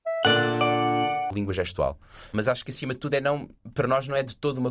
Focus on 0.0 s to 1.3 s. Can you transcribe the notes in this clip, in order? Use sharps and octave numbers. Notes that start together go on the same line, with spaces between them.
E5
A#2 D3 A4 D5 F#5
D5 F#5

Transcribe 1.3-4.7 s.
língua gestual. Mas acho que acima de tudo é não, para nós não é de todo uma